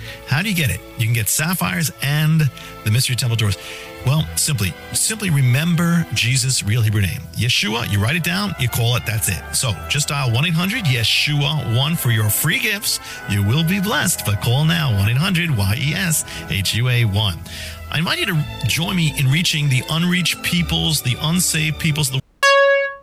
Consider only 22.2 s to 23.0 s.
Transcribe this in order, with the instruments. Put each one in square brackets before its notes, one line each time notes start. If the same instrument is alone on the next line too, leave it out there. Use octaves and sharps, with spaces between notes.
[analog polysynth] C#5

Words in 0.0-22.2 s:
How do you get it? You can get Sapphires and the Mystery Temple Doors. Well, simply, simply remember Jesus' real Hebrew name. Yeshua, you write it down, you call it, that's it. So just dial 1 800 Yeshua 1 for your free gifts. You will be blessed, but call now 1 800 Y E S H U A 1. I invite you to join me in reaching the unreached peoples, the unsaved peoples of